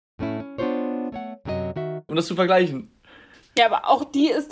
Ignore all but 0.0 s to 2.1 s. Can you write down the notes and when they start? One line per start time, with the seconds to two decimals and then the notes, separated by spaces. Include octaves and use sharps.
0.19 A2 A3 C#4 E4
0.40 C#4
0.58 B3 D4 E4 F4 C5 C#5
1.12 A3 C#5 F#5
1.45 F#2 C3 F#3 G4 D#5
1.76 D#3 F#4 E5